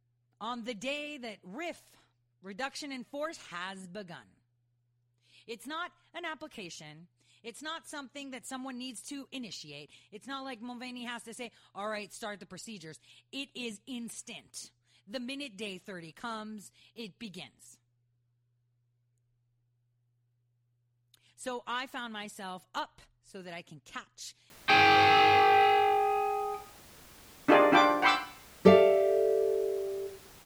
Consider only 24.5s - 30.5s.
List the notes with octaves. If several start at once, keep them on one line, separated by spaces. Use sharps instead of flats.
G#4 G5
D4 D#4 F4 G4 G#4 D5
D4 F4 G5 B5 D6
F#5 G5 B5 C6 D6 E6
G4 A4 D5 E5 F5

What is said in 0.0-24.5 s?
on the day that RIF, reduction in force, has begun. It's not an application. It's not something that someone needs to initiate. It's not like Mulvaney has to say, all right, start the procedures. It is instant. The minute day 30 comes, it begins. So I found myself up so that I can catch